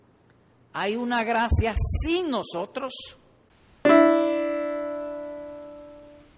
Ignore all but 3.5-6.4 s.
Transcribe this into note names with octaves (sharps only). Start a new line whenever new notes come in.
D4 E4